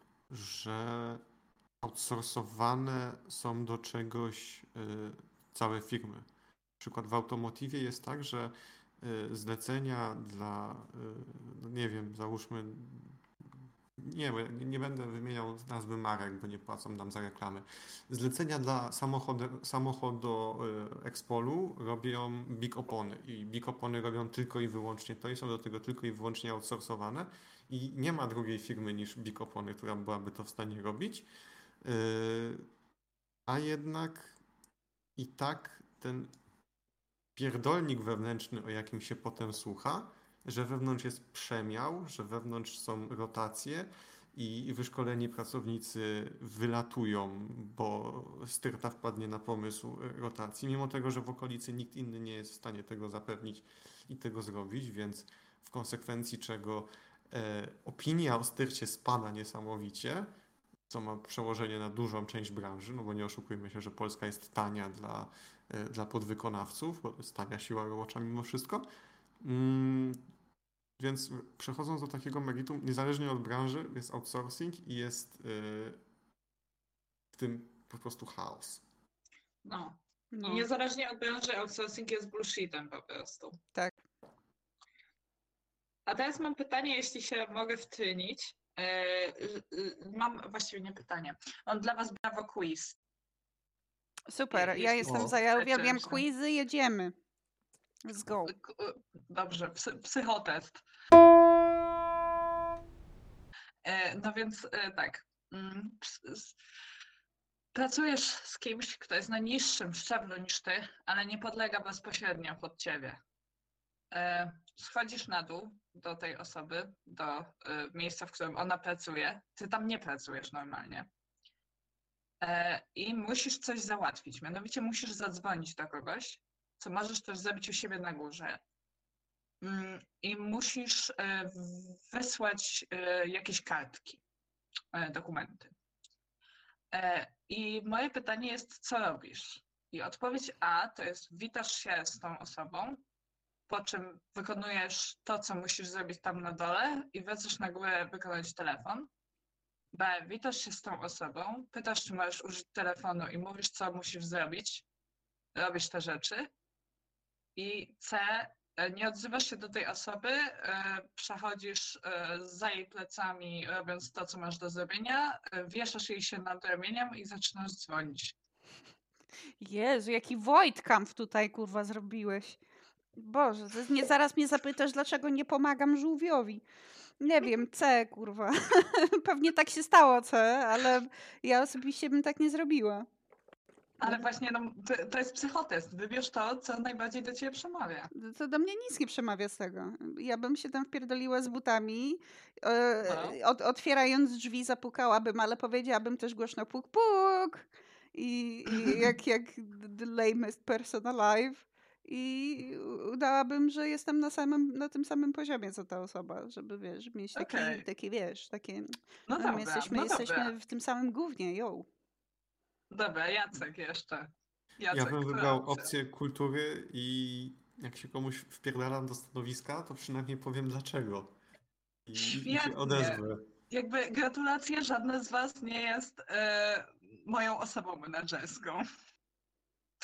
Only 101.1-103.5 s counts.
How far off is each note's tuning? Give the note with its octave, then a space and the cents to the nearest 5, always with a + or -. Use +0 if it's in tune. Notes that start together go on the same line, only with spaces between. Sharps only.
E4 +35